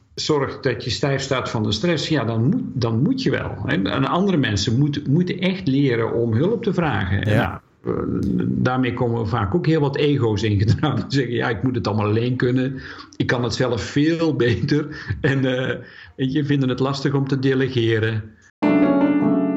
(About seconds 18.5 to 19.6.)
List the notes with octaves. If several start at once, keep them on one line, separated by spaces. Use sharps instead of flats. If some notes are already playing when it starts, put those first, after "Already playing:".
C#3 F#3 A3 D4
C#4
D4
C#3 F#3 A3